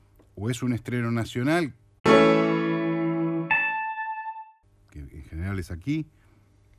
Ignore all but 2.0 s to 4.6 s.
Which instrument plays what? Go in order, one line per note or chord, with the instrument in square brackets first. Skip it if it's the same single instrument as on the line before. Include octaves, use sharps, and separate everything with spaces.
[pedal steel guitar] E3 [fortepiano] A3 C#4
[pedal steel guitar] A5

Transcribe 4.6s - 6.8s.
que en general es aquí,